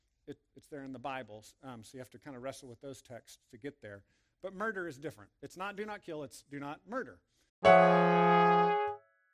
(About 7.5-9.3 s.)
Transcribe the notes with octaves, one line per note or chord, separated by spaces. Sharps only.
F3 G#4 C#5 E5 F#5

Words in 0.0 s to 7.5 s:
it, it's there in the Bible. Um, so you have to kind of wrestle with those texts to get there. But murder is different. It's not do not kill, it's do not murder.